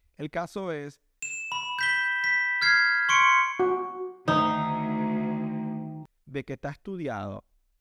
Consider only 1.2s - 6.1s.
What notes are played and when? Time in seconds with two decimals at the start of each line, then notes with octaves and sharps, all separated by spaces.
1.22 E7
1.52 B5
1.79 G6 B6 G7
2.24 B6
2.62 F6 G#6 C7
3.09 C6 C#6 C#7 D7
3.60 F#4
4.28 D2 D#3 D#4 E5 A#5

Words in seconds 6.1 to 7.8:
de que está estudiado